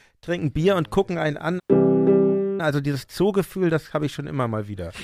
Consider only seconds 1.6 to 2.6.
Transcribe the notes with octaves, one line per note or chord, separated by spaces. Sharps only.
C2 C3 E3 G3
G3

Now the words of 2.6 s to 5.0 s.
Also dieses Zoogefühl, das habe ich schon immer mal wieder.